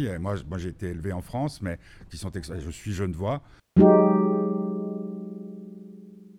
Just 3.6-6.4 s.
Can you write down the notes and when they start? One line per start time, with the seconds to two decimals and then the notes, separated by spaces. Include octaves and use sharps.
3.77 F#3 G#3 D#4 G4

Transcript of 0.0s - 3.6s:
Et moi, j'ai été élevé en France, mais qui sont Je suis genevois,